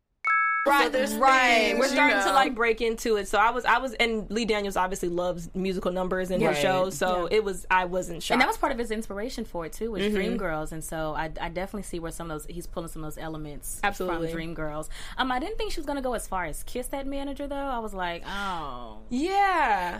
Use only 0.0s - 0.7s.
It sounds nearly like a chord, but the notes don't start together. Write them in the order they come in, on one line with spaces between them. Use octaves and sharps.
C#7 E6 G#6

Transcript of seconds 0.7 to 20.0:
right, so there's right. things, We're you starting to like break into it. So I was, I was, and Lee Daniels obviously loves musical numbers in Right. his show. So it was, I wasn't shocked. And that was part of his inspiration for it too, was Mm-hmm. Dreamgirls, and so I, I definitely see where some of those he's pulling some of those elements Absolutely. from Dreamgirls. Um, I didn't think she was gonna go as far as kiss that manager though. I was like, oh, yeah.